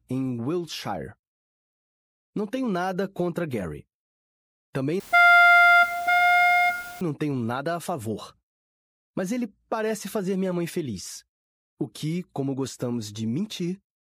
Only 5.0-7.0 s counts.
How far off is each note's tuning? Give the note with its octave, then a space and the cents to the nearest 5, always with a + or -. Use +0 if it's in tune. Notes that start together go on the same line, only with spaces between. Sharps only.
F5 +0
F5 +25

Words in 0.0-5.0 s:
em Wiltshire. Não tenho nada contra Gary. Também